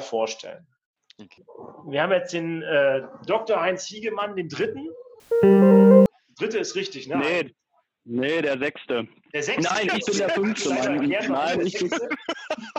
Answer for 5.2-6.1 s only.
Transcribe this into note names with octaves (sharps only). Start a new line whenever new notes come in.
A#4
G3 G4
C5
A#4
C5